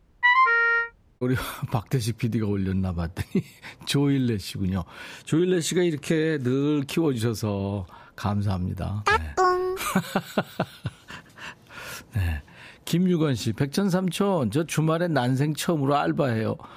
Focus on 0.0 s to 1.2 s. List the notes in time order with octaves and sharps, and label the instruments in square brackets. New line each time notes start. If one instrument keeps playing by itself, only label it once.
[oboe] B5
C6
A#4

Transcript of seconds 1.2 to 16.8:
우리 박대식 PD가 올렸나 봤더니 조일레 씨군요. 조일레 씨가 이렇게 늘 키워주셔서 감사합니다. 네. 네. 김유건 씨, 백천삼촌, 저 주말에 난생 처음으로 알바해요.